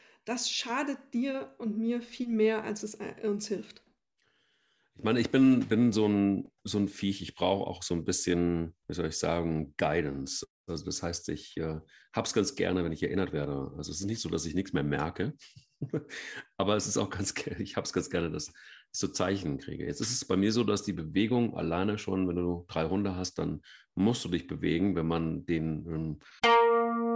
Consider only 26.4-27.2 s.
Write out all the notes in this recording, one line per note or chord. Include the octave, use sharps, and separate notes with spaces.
A#3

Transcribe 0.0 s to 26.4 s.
das schadet dir und mir viel mehr, als es uns hilft. Ich meine, ich bin, bin so, ein, so ein Viech, ich brauche auch so ein bisschen, wie soll ich sagen, Guidance. Also das heißt, ich äh, habe es ganz gerne, wenn ich erinnert werde. Also es ist nicht so, dass ich nichts mehr merke, aber es ist auch ganz, ich habe es ganz gerne, dass ich so Zeichen kriege. Jetzt ist es bei mir so, dass die Bewegung alleine schon, wenn du drei Hunde hast, dann musst du dich bewegen, wenn man den ähm,